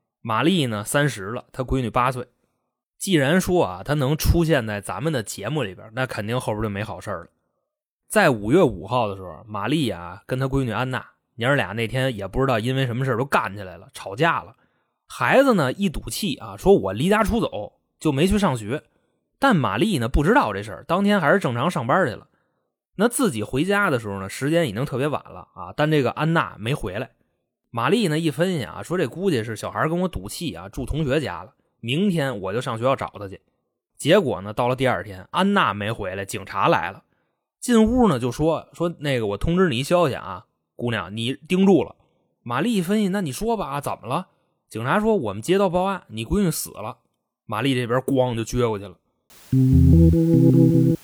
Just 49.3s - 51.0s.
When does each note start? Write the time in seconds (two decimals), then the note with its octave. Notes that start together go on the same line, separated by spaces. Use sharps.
49.52 C3
49.73 E2
49.93 E3
50.13 E3
50.33 C3
50.54 E3
50.74 C3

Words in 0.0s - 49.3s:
玛丽呢，三十了，她闺女八岁。既然说啊，她能出现在咱们的节目里边，那肯定后边就没好事了。在五月五号的时候，玛丽啊跟她闺女安娜娘儿俩那天也不知道因为什么事都干起来了，吵架了。孩子呢一赌气啊，说我离家出走，就没去上学。但玛丽呢不知道这事儿，当天还是正常上班去了。那自己回家的时候呢，时间已经特别晚了啊，但这个安娜没回来。玛丽呢一分析啊，说这估计是小孩跟我赌气啊，住同学家了。明天我就上学校找他去。结果呢，到了第二天，安娜没回来，警察来了。进屋呢，就说说那个，我通知你一消息啊，姑娘，你盯住了。玛丽一分析，那你说吧啊，怎么了？警察说我们接到报案，你闺女死了。玛丽这边咣就撅过去了。